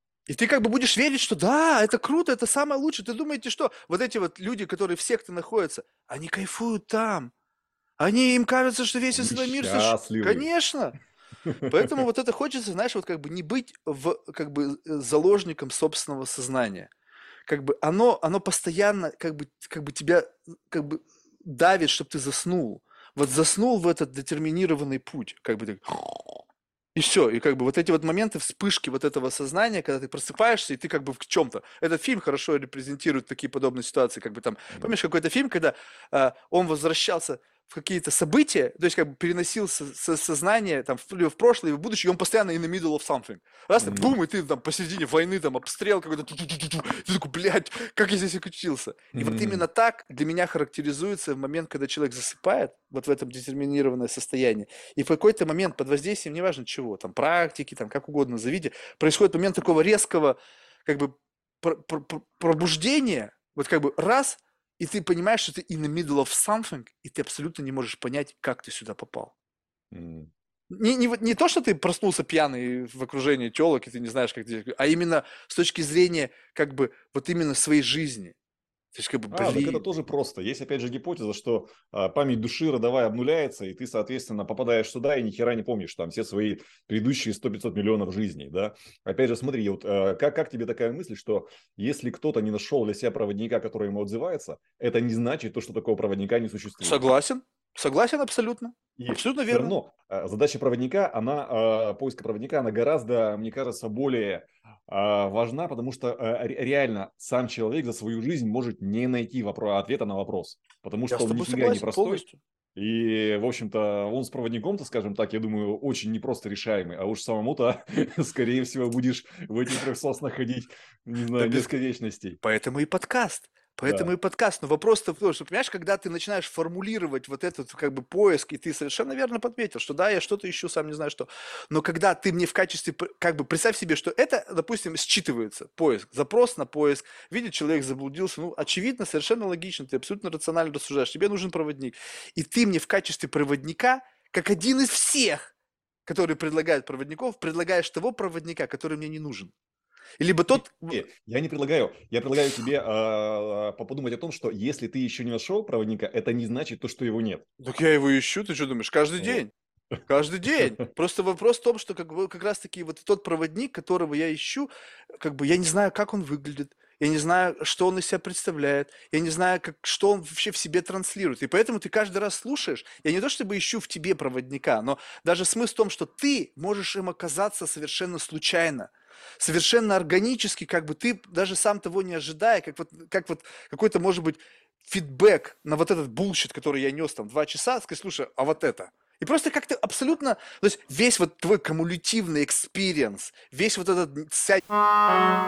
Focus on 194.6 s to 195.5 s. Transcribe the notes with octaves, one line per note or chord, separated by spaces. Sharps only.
G#3
F#3